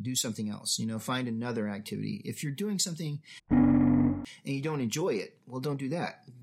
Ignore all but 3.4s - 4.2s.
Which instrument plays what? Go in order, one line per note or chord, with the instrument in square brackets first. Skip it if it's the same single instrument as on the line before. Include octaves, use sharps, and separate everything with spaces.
[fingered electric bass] F#1 B3 C#4 D4